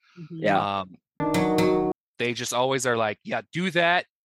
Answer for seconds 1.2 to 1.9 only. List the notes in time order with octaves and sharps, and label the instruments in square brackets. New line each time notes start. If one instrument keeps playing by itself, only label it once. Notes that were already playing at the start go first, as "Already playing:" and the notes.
Already playing: [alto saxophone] D#3 [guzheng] D4
[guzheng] F#3
F#3